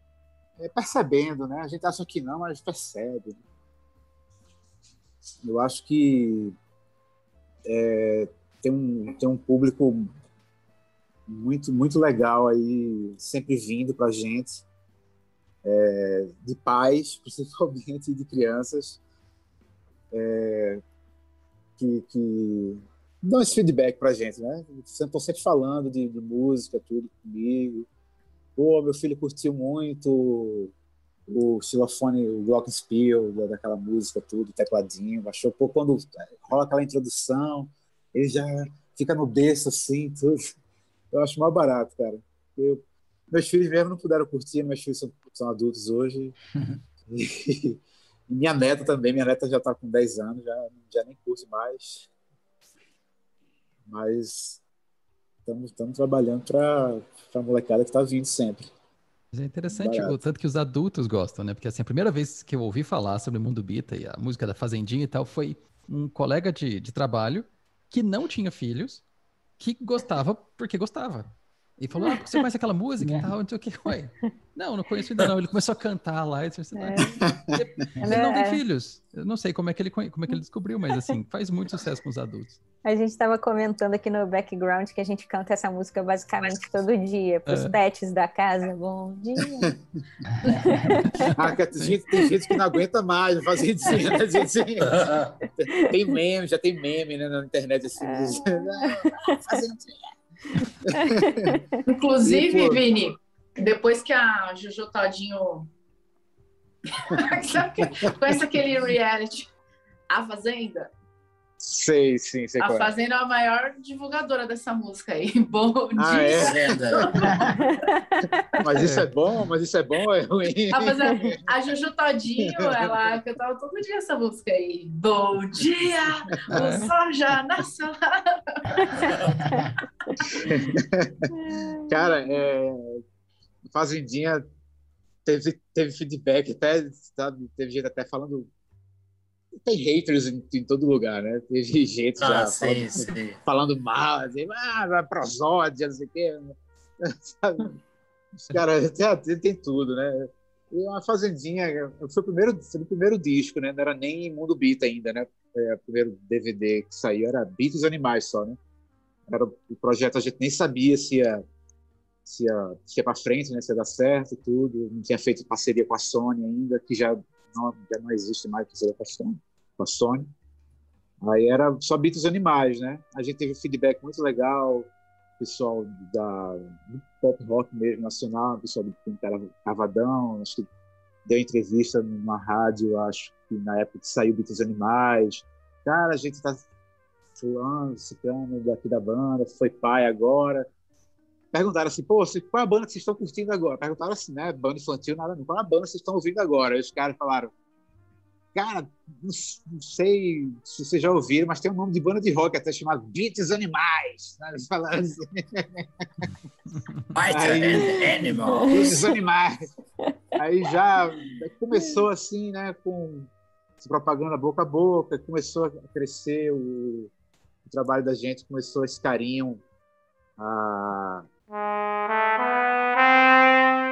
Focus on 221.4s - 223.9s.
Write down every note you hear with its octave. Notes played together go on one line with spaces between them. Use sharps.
G#3
A3
B3
C4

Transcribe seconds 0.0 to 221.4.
é, percebendo, né? A gente acha que não, mas percebe. Eu acho que é, tem, um, tem um público muito, muito legal aí, sempre vindo para a gente, é, de pais, principalmente de crianças, é, que, que dão esse feedback para a gente, né? Estão sempre falando de, de, música, tudo comigo. Pô, meu filho curtiu muito o xilofone, o glockenspiel, daquela música, tudo, tecladinho, achou, pô, quando rola aquela introdução, ele já fica no berço assim, tudo. Eu acho mais barato, cara. Eu, meus filhos mesmo não puderam curtir, meus filhos são, são adultos hoje. e, e, minha neta também, minha neta já está com 10 anos, já, já nem curte mais. Mas estamos trabalhando para a molecada que está vindo sempre. é interessante o tanto que os adultos gostam, né? Porque assim, a primeira vez que eu ouvi falar sobre o Mundo Bita e a música da Fazendinha e tal foi um colega de, de trabalho que não tinha filhos, que gostava porque gostava. E falou, ah, você conhece aquela música e é. tal, não sei o que. Ué, não, não conheço ainda não. Ele começou a cantar lá. E disse, é. Ele não tem é. filhos. Eu não sei como é, que ele, como é que ele descobriu, mas assim, faz muito sucesso com os adultos. A gente estava comentando aqui no background que a gente canta essa música basicamente todo dia, para os é. pets da casa. Bom dia. ah, tem, gente, tem gente que não aguenta mais fazer isso, né? Gente, tem meme, já tem meme né, na internet assim. É. Ah, Inclusive, Vini, depois que a Jojo Todinho. conhece aquele reality A Fazenda? Sei, sim, sei A é. Fazenda é a maior divulgadora dessa música aí. Bom ah, dia. É? mas isso é bom, mas isso é bom ou é ruim? A, Fazenda, a Juju Todinho, ela cantava todo dia essa música aí. Bom dia, o é. sol já nasceu. Cara, é, Fazendinha teve, teve feedback, até, sabe, teve gente até falando tem haters em, em, todo lugar, né? Teve gente ah, já sim, falando, sim. falando, mal, assim, ah, prosódia, não sei o quê. Os caras tem, tem tudo, né? E uma fazendinha, foi o primeiro, foi o primeiro disco, né? Não era nem Mundo Beat ainda, né? É, o primeiro DVD que saiu era Beats e Animais só, né? Era o projeto, a gente nem sabia se ia, se ia, se ia para frente, né? Se ia dar certo, tudo. Não tinha feito parceria com a Sony ainda, que já não, já não existe mais com a Sony. Aí era só Beatles Animais, né? A gente teve um feedback muito legal, pessoal da, do pop rock mesmo, nacional, pessoal do Cavadão, acho que deu entrevista numa rádio, acho que na época que saiu Beatles Animais. Cara, a gente tá fulano, ciclano daqui da banda, foi pai agora. Perguntaram assim, pô, qual é a banda que vocês estão curtindo agora? Perguntaram assim, né? Banda infantil, nada, não. Qual é a banda que vocês estão ouvindo agora? Aí os caras falaram, Cara, não sei se vocês já ouviram, mas tem um nome de banda de rock até chamado Beats Animais. Né? Eles falaram assim. Aí, Animal. Beats Animais. Aí já começou assim, né, com propaganda boca a boca, começou a crescer o, o trabalho da gente, começou esse carinho a,